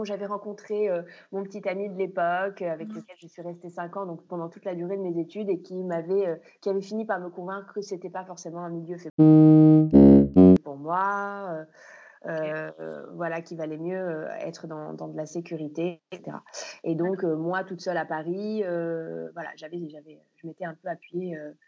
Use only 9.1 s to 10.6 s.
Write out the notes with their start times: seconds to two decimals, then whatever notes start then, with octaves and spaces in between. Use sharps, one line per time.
9.19 D#3
9.93 C#2
10.36 F#2